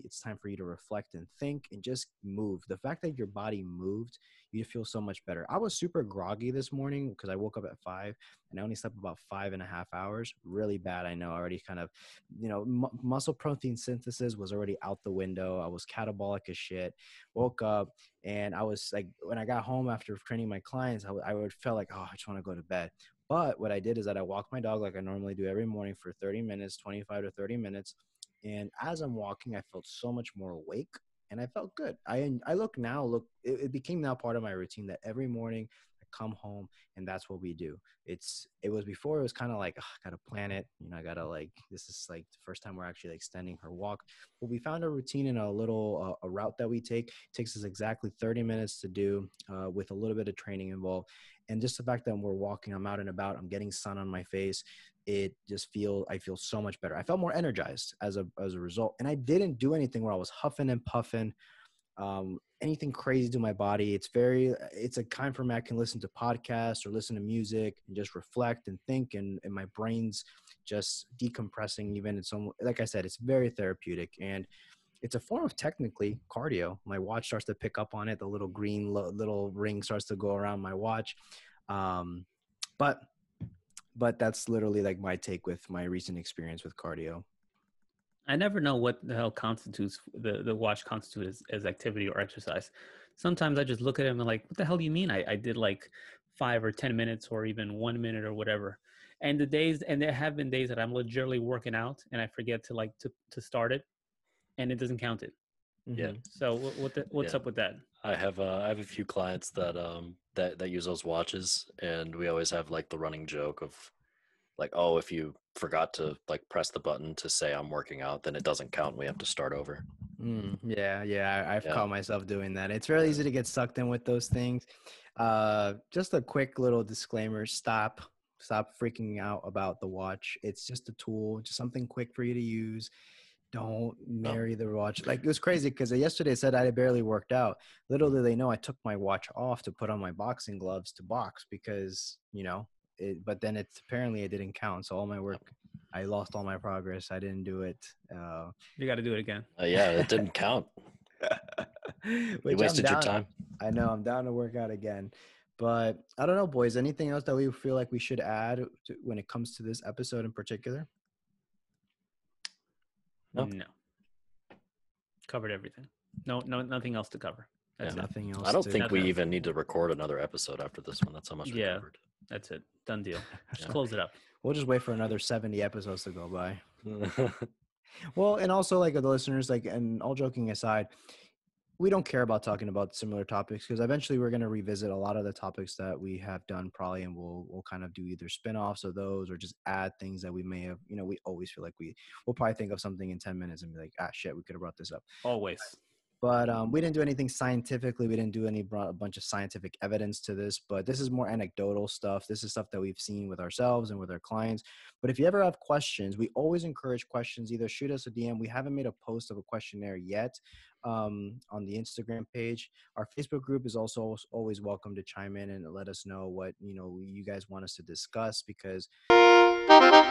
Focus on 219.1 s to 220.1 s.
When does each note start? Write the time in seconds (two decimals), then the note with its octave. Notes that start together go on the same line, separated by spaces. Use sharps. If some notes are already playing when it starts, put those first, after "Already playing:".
Already playing: F4 A#4
219.69 D#4 G4
219.80 C4 F4
219.91 D#4 G4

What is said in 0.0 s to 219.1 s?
It's time for you to reflect and think and just move. The fact that your body moved you feel so much better. I was super groggy this morning because i woke up at five and i only slept about five and a half hours. Really bad i know already kind of you know m- muscle protein synthesis was already out the window. I was catabolic as shit. Woke up and I was like, when I got home after training my clients, I, would feel like, oh, I just want to go to bed. But what I did is that I walked my dog like I normally do every morning for 30 minutes, 25 to 30 minutes. And as I'm walking, I felt so much more awake. and I felt good. I I look now look it, it became now part of my routine that every morning come home and that's what we do. It's it was before it was kind of like i gotta plan it you know i gotta like this is like the first time we're actually like extending her walk. But we found a routine and a little uh, a route that we take. It takes us exactly 30 minutes to do uh, with a little bit of training involved. And just the fact that we're walking i'm out and about i'm getting sun on my face it just feel i feel so much better. I felt more energized as a as a result. And i didn't do anything where i was huffing and puffing um, anything crazy to my body. It's very, it's a time for me I can listen to podcasts or listen to music and just reflect and think, and, and my brain's just decompressing. Even it's almost, like I said, it's very therapeutic and it's a form of technically cardio. My watch starts to pick up on it. The little green lo- little ring starts to go around my watch. Um, but but that's literally like my take with my recent experience with cardio. I never know what the hell constitutes the the watch constitutes as, as activity or exercise. Sometimes I just look at him and like, what the hell do you mean? I, I did like five or ten minutes or even one minute or whatever. And the days and there have been days that I'm legitimately working out and I forget to like to to start it, and it doesn't count it. Mm-hmm. Yeah. So what, what the, what's yeah. up with that? I have uh, I have a few clients that um that that use those watches, and we always have like the running joke of like, oh, if you forgot to like press the button to say I'm working out, then it doesn't count. We have to start over. Mm, yeah, yeah, I've yeah. caught myself doing that. It's really easy to get sucked in with those things. Uh, just a quick little disclaimer: stop, stop freaking out about the watch. It's just a tool, just something quick for you to use. Don't marry the watch. Like it was crazy because yesterday I said I barely worked out. Little did they know I took my watch off to put on my boxing gloves to box because you know it, but then it's apparently it didn't count. So all my work, I lost all my progress. I didn't do it. Uh, you got to do it again. Uh, yeah, it didn't count. you wasted your time. I know. I'm down to work out again. But I don't know, boys. Anything else that we feel like we should add to, when it comes to this episode in particular? No. No. Covered everything. No, no, nothing else to cover. That's yeah, nothing else. I don't think we even need to record another episode after this one. That's how much we yeah. covered. That's it. Done deal. Just close it up. We'll just wait for another 70 episodes to go by. well, and also like the listeners, like, and all joking aside, we don't care about talking about similar topics because eventually we're going to revisit a lot of the topics that we have done probably and we'll we'll kind of do either spin-offs of those or just add things that we may have you know we always feel like we we'll probably think of something in 10 minutes and be like ah shit we could have brought this up always but um, we didn't do anything scientifically. We didn't do any brought a bunch of scientific evidence to this. But this is more anecdotal stuff. This is stuff that we've seen with ourselves and with our clients. But if you ever have questions, we always encourage questions. Either shoot us a DM. We haven't made a post of a questionnaire yet um, on the Instagram page. Our Facebook group is also always welcome to chime in and let us know what you know you guys want us to discuss because